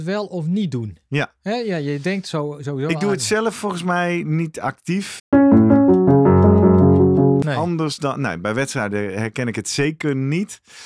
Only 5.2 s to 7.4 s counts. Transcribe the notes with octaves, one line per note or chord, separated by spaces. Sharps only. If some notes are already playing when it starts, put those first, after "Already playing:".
C#4
A2
C#4
F#3
C#3
F#2
G#3
F#2
C#3
F#3
C#3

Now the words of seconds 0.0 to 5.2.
wel of niet doen? Ja. Ja je denkt zo, sowieso Ik doe het zelf volgens mij niet actief.